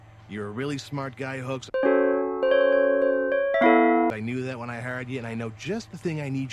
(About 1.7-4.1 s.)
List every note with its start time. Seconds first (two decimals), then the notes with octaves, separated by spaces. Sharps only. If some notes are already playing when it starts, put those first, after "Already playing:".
1.74 C5
1.83 C#4 F#4 A4 C#5
2.43 C5
2.51 C#5
2.61 C5
2.72 C#5
3.02 C5
3.32 C#5
3.54 E5
3.61 B3 E4 A4 F5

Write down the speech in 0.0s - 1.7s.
You're a really smart guy, Hooks.